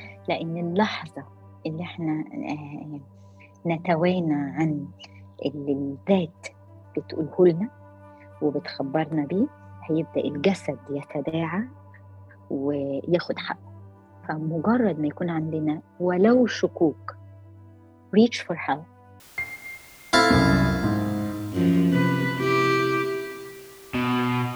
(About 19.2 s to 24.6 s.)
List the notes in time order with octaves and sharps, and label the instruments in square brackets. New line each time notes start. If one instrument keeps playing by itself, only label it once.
[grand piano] C7
[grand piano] A3 C4 A6 [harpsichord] E4 F5
[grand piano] C2 F#2
G#2
[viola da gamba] F#2 F3
C3 B4
E4 G4
[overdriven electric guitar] B2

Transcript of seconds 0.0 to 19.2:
لأن اللحظة اللي إحنا آه، نتوانى عن اللي الذات بتقوله لنا وبتخبرنا بيه هيبدأ الجسد يتداعى وياخد حقه. فمجرد ما يكون عندنا ولو شكوك reach for help.